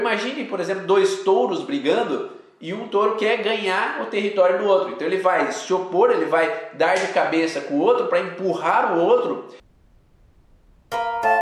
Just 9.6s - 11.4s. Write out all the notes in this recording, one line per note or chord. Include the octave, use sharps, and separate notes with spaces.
A#3 A#4 B4
A2 F4 A5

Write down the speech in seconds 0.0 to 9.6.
imagine, por exemplo, dois touros brigando e um touro quer ganhar o território do outro. Então ele vai se opor, ele vai dar de cabeça com o outro para empurrar o outro